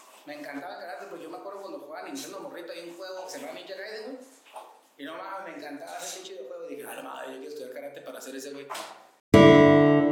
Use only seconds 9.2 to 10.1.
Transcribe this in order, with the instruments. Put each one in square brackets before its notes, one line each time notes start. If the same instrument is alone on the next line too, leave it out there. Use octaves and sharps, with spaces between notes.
[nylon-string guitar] D3 E4